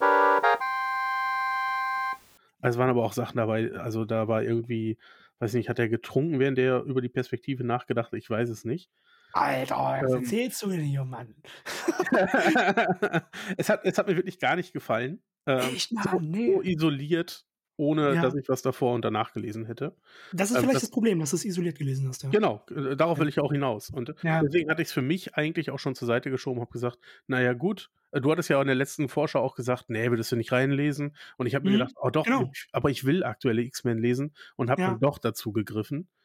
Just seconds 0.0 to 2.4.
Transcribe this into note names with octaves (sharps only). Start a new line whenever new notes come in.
D4 G4 A#4 B4 C#5
G#4 A#4 C#5 F5 G5 A#5
G5 C6